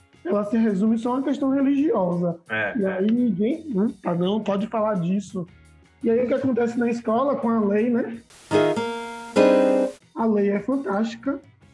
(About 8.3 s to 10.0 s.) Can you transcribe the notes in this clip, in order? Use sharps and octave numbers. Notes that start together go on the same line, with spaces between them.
D#3 D#4 F4 G#4 E5
A#3
G3 C4 D4 D#4 G#4 B4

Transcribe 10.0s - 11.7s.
A lei é fantástica,